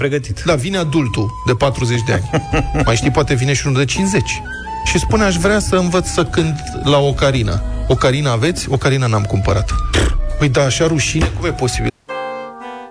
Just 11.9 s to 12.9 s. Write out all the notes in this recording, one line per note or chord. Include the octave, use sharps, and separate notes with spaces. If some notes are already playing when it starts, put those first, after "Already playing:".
D3 A#3 G4 C5
B3 F5 A5